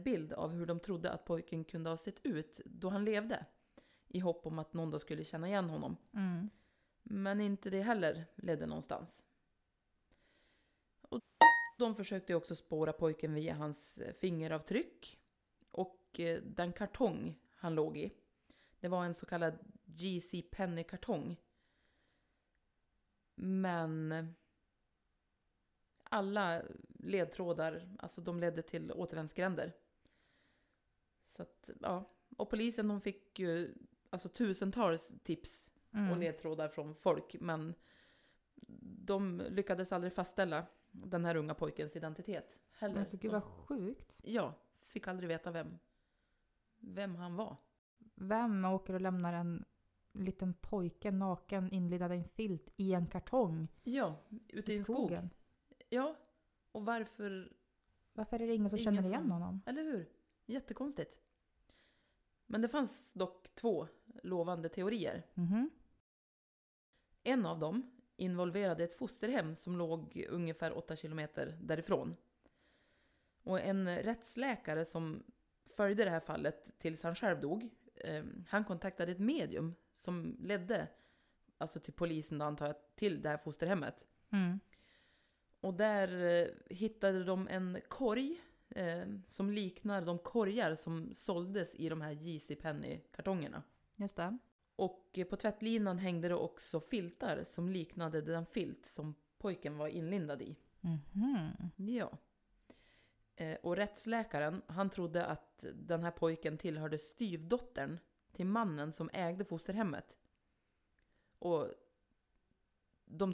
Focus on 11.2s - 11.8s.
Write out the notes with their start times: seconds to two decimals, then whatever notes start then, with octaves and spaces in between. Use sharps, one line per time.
11.41 A#5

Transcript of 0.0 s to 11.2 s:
bild av hur de trodde att pojken kunde ha sett ut då han levde. I hopp om att någon då skulle känna igen honom. Mm. Men inte det heller ledde någonstans. Och